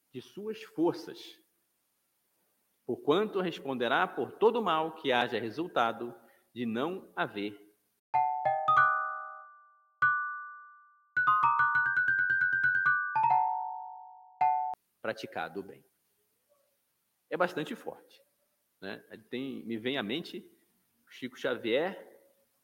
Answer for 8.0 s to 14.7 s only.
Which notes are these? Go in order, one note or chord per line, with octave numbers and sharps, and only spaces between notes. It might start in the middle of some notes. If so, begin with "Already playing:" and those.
F#5 A5
D#5 G5
D#6
D6 F#6
D6 F#6
F#6
C6 D#6
A#5 D6
D6 F#6
F#6
G6
F#6
G6
F#6
G6
F#6
G6
F#6
G6
D6 F#6
A5
A#5
F#5 A5
F#5 A5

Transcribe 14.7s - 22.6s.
praticado o bem. É bastante forte. Né? Tem, me vem à mente Chico Xavier